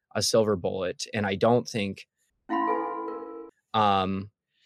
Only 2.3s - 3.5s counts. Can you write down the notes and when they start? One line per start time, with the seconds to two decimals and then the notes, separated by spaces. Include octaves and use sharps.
2.49 C#4 E4 F5 F#5 B5 C6
2.67 A4 B4 G#5
3.08 A#4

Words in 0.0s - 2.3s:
a silver bullet, and I don't think